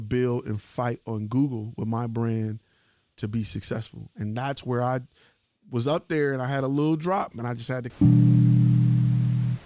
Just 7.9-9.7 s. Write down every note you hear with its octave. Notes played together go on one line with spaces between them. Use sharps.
B2 E3 G3 D4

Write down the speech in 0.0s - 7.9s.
build and fight on Google with my brand to be successful. And that's where I was up there and I had a little drop and I just had to